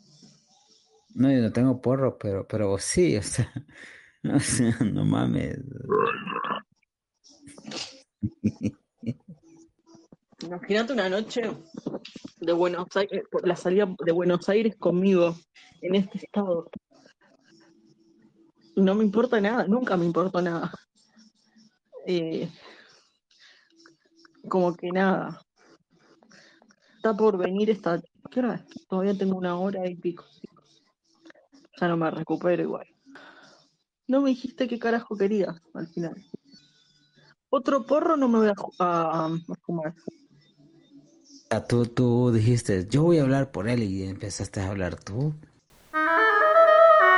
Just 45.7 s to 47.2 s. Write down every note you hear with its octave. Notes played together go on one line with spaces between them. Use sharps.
D#4
E4
A4
G#4
D#5
E5
D#5
E5
D#5
F#4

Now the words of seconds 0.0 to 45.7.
No, yo no tengo porro, pero, pero sí, o sea, o sea, no mames. Imagínate una noche de Buenos Aires, la salida de Buenos Aires conmigo en este estado. No me importa nada, nunca me importa nada. Eh, como que nada. Está por venir esta. ¿Qué hora? Todavía tengo una hora y pico. Ya no me recupero igual. No me dijiste qué carajo querías al final. Otro porro no me voy a, a- a fumar. Tú, tú dijiste, yo voy a hablar por él y empezaste a hablar tú.